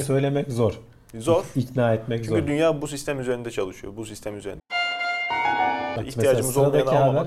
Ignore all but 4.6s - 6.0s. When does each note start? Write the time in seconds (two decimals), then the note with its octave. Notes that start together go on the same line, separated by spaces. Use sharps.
4.71 F5
5.00 F5
5.30 F#5 A#5
5.45 G#5
5.59 D5 F#5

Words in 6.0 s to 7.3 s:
Bak İhtiyacımız olmayanı almamak.